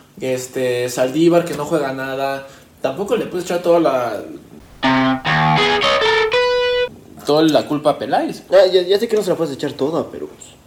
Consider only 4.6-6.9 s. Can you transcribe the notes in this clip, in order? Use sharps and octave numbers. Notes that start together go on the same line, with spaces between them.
C3
D#2
B3 G#4
C#5 D#5
A4 A#4
B4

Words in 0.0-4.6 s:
este Saldívar que no juega nada, tampoco le puedes echar toda la